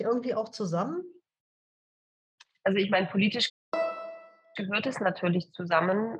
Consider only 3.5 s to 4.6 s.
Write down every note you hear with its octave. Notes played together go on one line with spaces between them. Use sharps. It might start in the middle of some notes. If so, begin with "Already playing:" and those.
E5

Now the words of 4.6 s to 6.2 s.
gehört es natürlich zusammen,